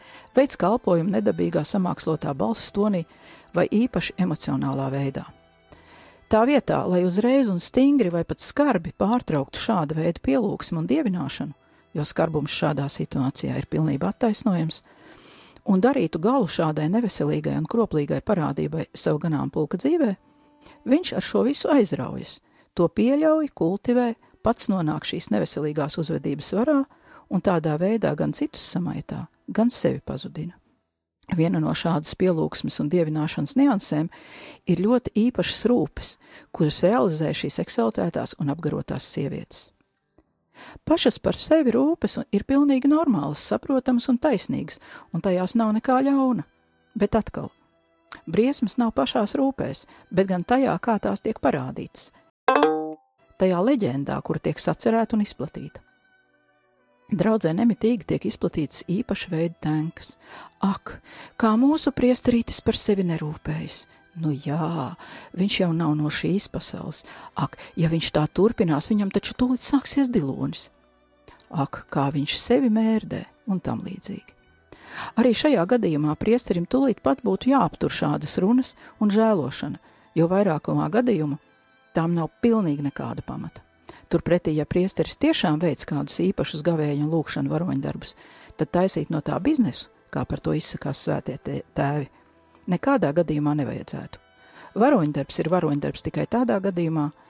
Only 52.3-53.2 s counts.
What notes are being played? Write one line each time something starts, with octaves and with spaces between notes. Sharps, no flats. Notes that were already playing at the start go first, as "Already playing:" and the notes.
C4
D4
D#3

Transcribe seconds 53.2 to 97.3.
tajā leģendā, kur tiek sacerēta un izplatīta. Draudzē nemitīgi tiek izplatīts īpaša veida tankas. Ak, kā mūsu priesterītis par sevi nerūpējas! Nu jā, viņš jau nav no šīs pasaules. Ak, ja viņš tā turpinās, viņam taču tūlīt sāksies dilonis. Ak, kā viņš sevi mērdē un tam līdzīgi. Arī šajā gadījumā priesterim tūlīt pat būtu jāaptur šādas runas un žēlošana, jo vairākumā gadījumu tām nav pilnīgi nekāda pamata. Turpretī, ja priesteris tiešām veids kādus īpašus gavēju un lūkšanu varoņdarbus, tad taisīt no tā biznesu, kā par to izsakās svētie tēvi, nekādā gadījumā nevajadzētu. Varoņdarbs ir varoņdarbs tikai tādā gadījumā,